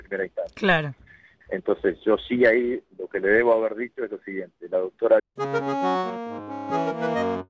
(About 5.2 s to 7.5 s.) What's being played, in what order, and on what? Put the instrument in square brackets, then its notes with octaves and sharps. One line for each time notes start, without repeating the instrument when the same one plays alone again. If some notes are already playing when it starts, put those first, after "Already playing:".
[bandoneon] C#3 G#4
A#4
C#4
G#4
F#3 F#4
A#3
G#2
C#4
E3 G#4
A#4
A#3
B4
F#2 D#5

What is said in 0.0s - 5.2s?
primera instancia. Claro. Entonces, yo sí ahí lo que le debo haber dicho es lo siguiente: la doctora